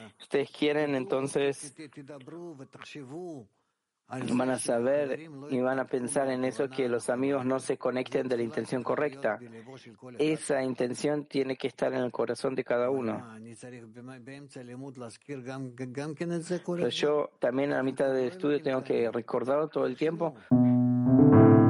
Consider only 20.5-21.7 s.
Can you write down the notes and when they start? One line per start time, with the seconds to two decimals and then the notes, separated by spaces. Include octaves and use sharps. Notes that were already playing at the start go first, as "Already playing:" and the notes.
20.51 B2
21.06 C3
21.19 D3
21.32 A2 C3